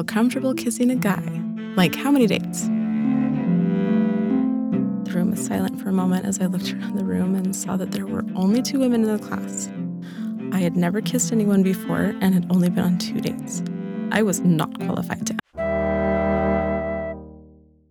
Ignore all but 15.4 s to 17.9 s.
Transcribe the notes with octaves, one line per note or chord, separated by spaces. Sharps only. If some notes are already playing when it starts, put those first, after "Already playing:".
D#2 G3 E5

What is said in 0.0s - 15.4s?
comfortable kissing a guy? Like, how many dates? The room was silent a moment as I looked around the room and saw that there were only two women in the class. I had never kissed anyone before and had only been on two dates. I was not qualified to